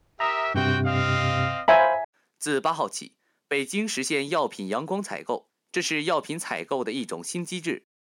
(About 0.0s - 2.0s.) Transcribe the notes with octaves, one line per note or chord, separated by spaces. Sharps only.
G4 A#4 E5 A#5 D#6
G2 C3 C4 F#4 G5
C4 D#5 F5
C5 E5 F5 G#5 A#5 B5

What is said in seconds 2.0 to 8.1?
自八号起，北京实现药品阳光采购，这是药品采购的一种新机制。